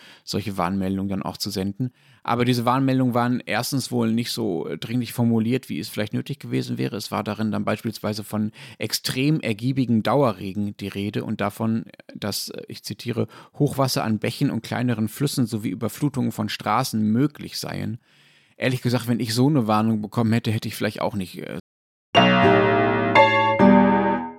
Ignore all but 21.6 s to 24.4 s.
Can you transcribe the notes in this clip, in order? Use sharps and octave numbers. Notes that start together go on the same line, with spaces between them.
B1 C#5 F7
A2 D#4 G4
C#5 A5 C7
E2 B2 G3 D5